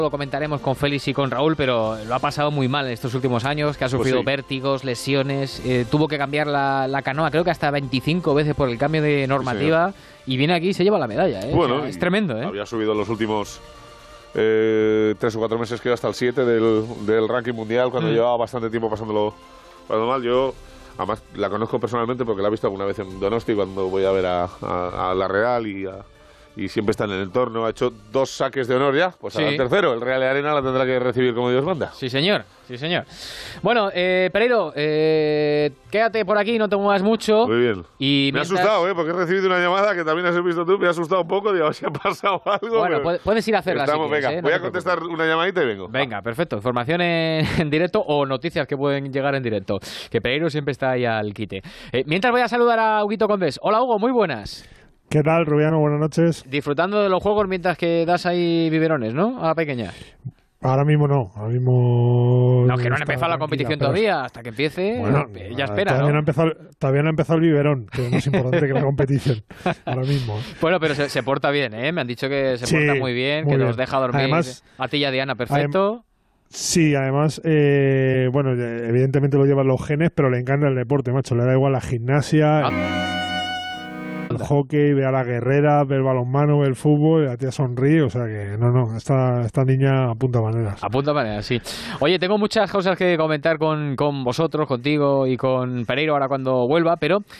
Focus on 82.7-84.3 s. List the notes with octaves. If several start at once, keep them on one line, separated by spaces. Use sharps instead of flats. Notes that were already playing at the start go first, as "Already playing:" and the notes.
Already playing: F#2 F#3 C4 D#4
F#5
D#3 F#3 B3 D#4